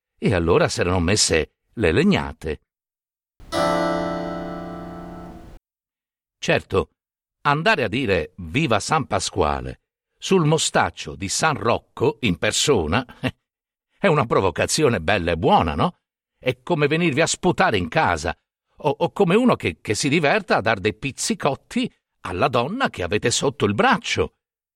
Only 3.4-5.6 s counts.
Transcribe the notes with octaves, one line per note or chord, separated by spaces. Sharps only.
F2 D3 D4 E4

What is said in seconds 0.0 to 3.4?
E allora s'erano messe le legnate.